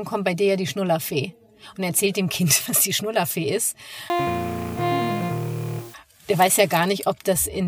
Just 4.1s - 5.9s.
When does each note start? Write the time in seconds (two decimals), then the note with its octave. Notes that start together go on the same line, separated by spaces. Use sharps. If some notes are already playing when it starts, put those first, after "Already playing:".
Already playing: F4
4.19 C#3
4.26 F2 A#2
4.78 A#2 D#3 F4
4.92 C#4
5.01 A#3
5.10 G#3
5.20 F3
5.30 A#2 D#3